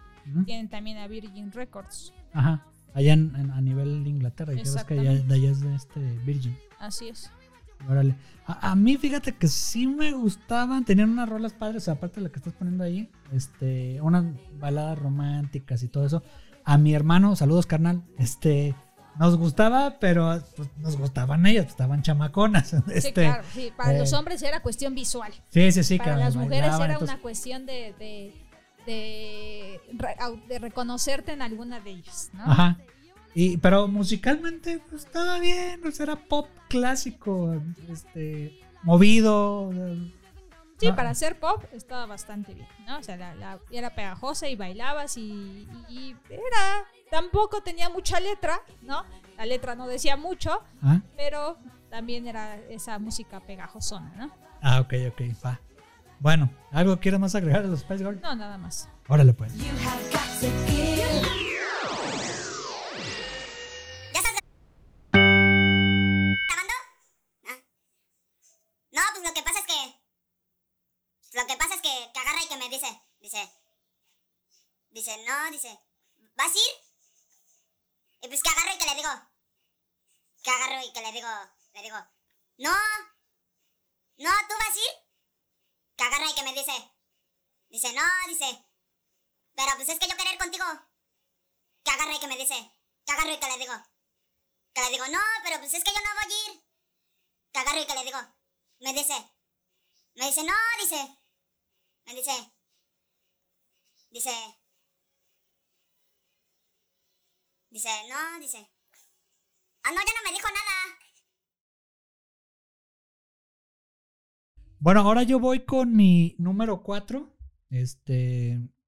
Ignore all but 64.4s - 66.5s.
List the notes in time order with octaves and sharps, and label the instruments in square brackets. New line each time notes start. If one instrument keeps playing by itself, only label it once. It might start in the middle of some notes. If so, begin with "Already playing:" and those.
[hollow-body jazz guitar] G2 [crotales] G6 C#7 F#7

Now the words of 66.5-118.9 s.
Lo que pasa es que, que agarra y que me dice. Dice. Dice, no, dice. ¿Vas a ir? Y pues que agarro y que le digo. Que agarro y que le digo. Le digo. No. No, ¿tú vas a ir? Que agarra y que me dice. Dice, no, dice. Pero pues es que yo querer ir contigo. Que agarra y que me dice. Que agarro y que le digo. Que le digo, no, pero pues es que yo no voy a ir. Que agarro y que le digo. Me dice. Me dice, no, dice. Me dice. Dice. Dice, no, dice. Ah, no, ya no me dijo nada. Bueno, ahora yo voy con mi número 4, este,